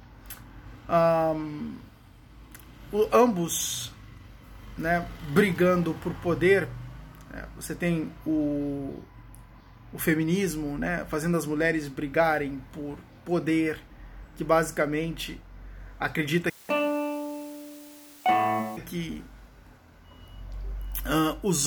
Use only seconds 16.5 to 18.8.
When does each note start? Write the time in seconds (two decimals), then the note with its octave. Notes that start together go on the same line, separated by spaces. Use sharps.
16.70 D4
18.26 A2 F#5